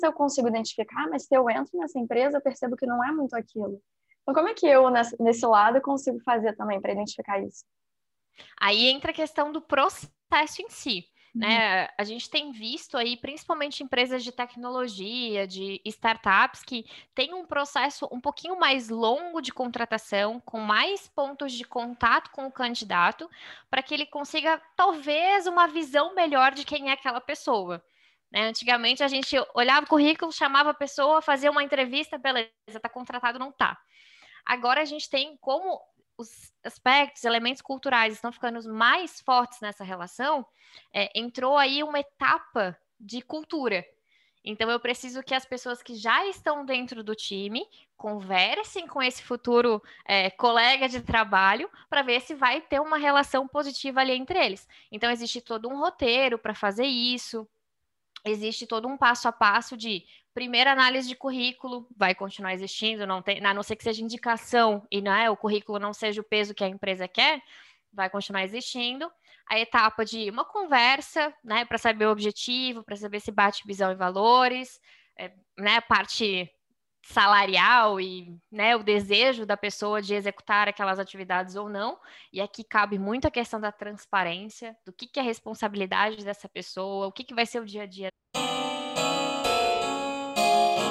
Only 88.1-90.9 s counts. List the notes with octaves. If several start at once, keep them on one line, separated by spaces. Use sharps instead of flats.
B3 C4 D4
B3 C#4 D#4 E5
A#3 F#4 A4 B4 C#5
C#4
F4 G#4 C#5 D#5 F5 D6
F#3 G#3 A#3 C#4